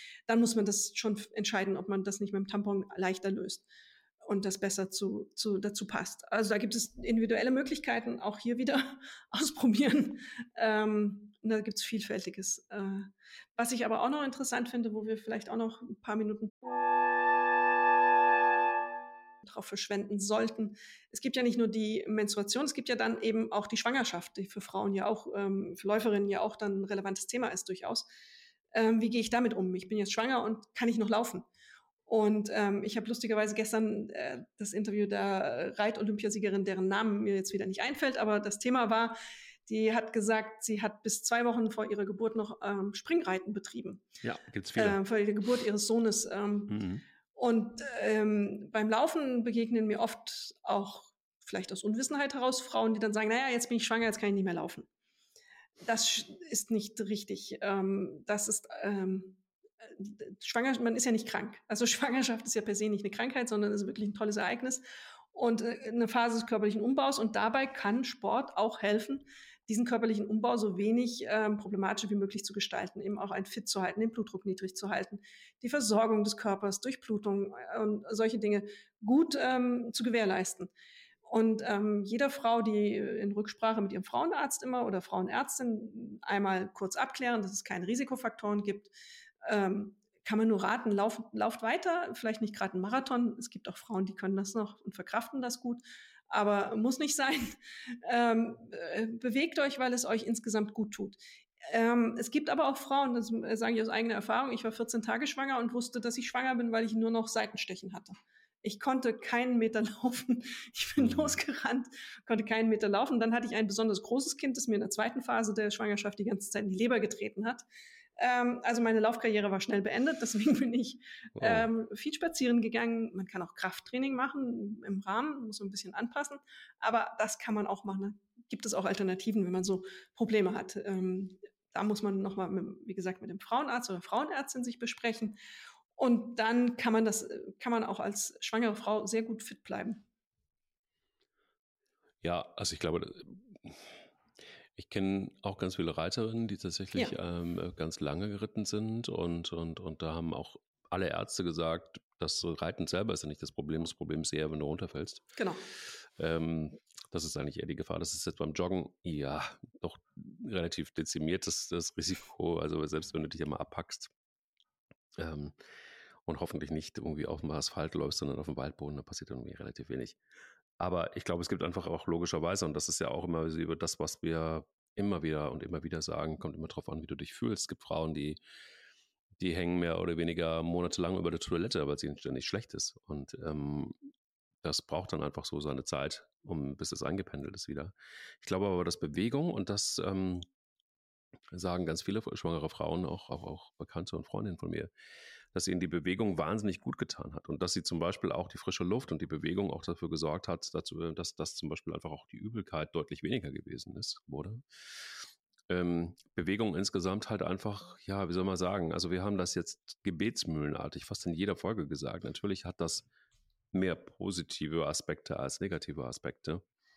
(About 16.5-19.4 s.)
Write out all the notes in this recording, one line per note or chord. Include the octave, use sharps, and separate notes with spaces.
B3 F4 D5 G#5 A5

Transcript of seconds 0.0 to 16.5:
Dann muss man das schon entscheiden, ob man das nicht mit dem Tampon leichter löst und das besser zu, zu, dazu passt. Also da gibt es individuelle Möglichkeiten, auch hier wieder ausprobieren. Ähm, da gibt's Vielfältiges. Äh, was ich aber auch noch interessant finde, wo wir vielleicht auch noch ein paar Minuten